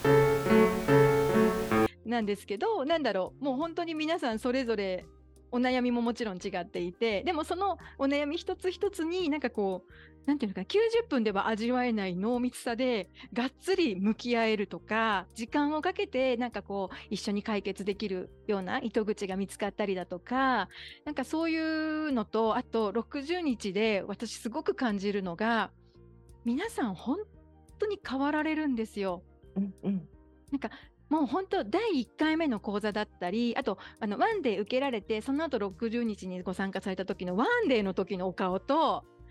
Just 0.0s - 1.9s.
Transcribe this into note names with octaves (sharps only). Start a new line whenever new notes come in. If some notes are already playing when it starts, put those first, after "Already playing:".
C#3 A4
F#3 A3
C#3 A4
F#3
A3
A2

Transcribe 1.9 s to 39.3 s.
なんですけど、なんだろう、もう本当に皆さんそれぞれ お悩みももちろん違っていて、でもそのお悩み一つ一つになんかこう、なんていうのかな、90分では味わえない濃密さで、がっつり向き合えるとか、時間をかけてなんかこう、一緒に解決できるような糸口が見つかったりだとか、なんかそういうのと、あと60日で私すごく感じるのが、皆さん本当に変わられるんですよ。うんうん もう本当第1回目の講座だったり、あと、あの、ワンデー受けられて、その後60日にご参加された時のワンデーの時のお顔と、